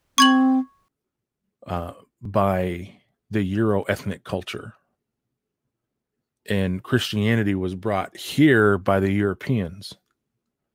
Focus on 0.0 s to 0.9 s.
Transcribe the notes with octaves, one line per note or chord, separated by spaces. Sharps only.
C4 C#6 G#6 F#7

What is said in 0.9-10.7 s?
uh, by the Euro ethnic culture. And Christianity was brought here by the Europeans.